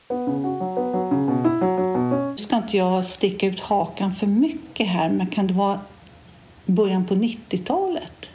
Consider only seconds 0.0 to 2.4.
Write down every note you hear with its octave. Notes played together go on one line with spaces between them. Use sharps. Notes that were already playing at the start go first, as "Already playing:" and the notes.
B3
C#3
F#4
F#3
B3
F#3
C#3
B2
E4
F#3
F#3
B2
C#4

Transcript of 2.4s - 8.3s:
ska inte jag sticka ut hakan för mycket här, men kan det vara början på 90-talet?